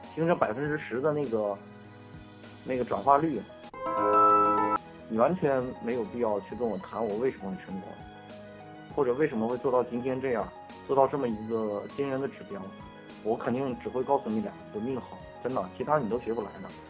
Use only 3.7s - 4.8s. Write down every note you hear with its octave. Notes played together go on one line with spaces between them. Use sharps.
C5
E4
G#2
E5
E5
E4
A4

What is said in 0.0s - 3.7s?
听着百分之十的那个那个转化率，